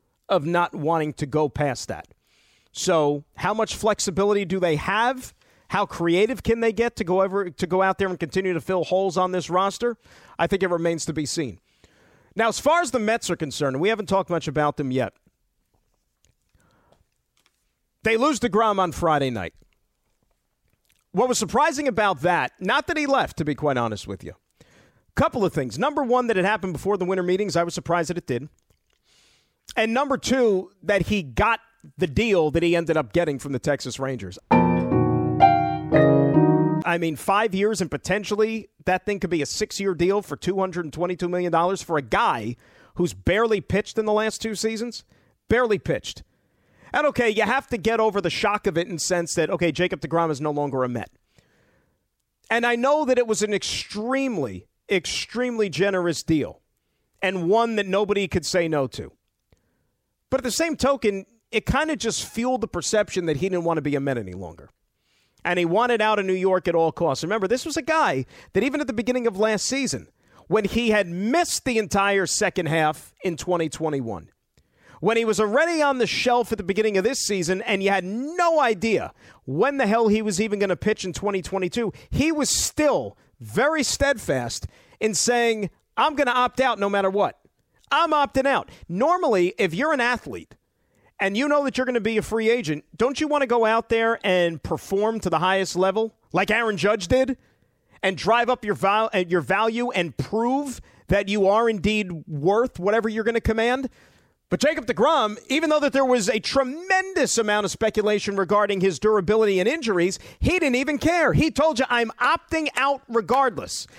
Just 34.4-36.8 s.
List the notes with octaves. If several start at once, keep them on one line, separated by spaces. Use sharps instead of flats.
F2 B2 A#4 C5 D#5 A5 D7
F2 A#2 D3 D#3 F#4
F5 G5
C#3 E3 A#4 D5 D#5 F5 A#6
D#3 F#3 D4 D#4 F#4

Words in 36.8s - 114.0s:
I mean, five years and potentially that thing could be a six year deal for $222 million for a guy who's barely pitched in the last two seasons. Barely pitched. And okay, you have to get over the shock of it in sense that, okay, Jacob DeGrom is no longer a Met. And I know that it was an extremely, extremely generous deal and one that nobody could say no to. But at the same token, it kind of just fueled the perception that he didn't want to be a Met any longer. And he wanted out of New York at all costs. Remember, this was a guy that even at the beginning of last season, when he had missed the entire second half in 2021, when he was already on the shelf at the beginning of this season and you had no idea when the hell he was even going to pitch in 2022, he was still very steadfast in saying, I'm going to opt out no matter what. I'm opting out. Normally, if you're an athlete, and you know that you're going to be a free agent, don't you want to go out there and perform to the highest level like Aaron Judge did and drive up your, val- uh, your value and prove that you are indeed worth whatever you're going to command? But Jacob DeGrom, even though that there was a tremendous amount of speculation regarding his durability and injuries, he didn't even care. He told you, I'm opting out regardless.